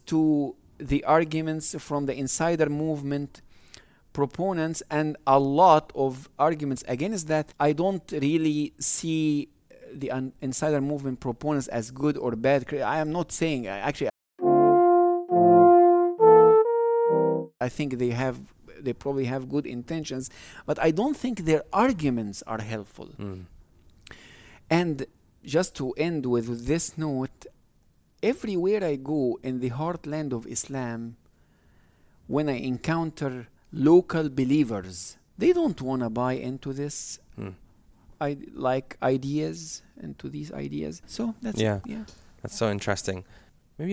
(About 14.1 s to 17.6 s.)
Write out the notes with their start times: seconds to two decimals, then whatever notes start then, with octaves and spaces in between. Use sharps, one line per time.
14.42 D3 A3 C4 F4
15.31 A2 F3 A3 F4
16.20 E3 A#3 A4
16.64 A#4
17.09 E3 G3 C4